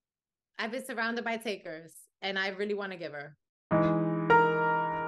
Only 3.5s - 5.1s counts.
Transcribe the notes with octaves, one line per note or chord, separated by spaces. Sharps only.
E3 G#3 D#4
A#4 A#5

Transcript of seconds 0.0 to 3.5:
I've been surrounded by takers and I really want a giver.